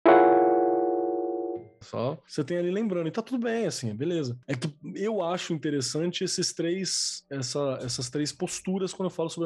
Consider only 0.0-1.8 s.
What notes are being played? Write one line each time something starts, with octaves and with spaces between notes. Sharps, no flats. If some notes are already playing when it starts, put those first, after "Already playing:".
E4 F4 G#4 A#4 C#5 F#5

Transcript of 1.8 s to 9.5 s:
Só você tem ali lembrando. E tá tudo bem, assim, beleza. É que eu acho interessante esses três, essa- essas três posturas quando eu falo sobre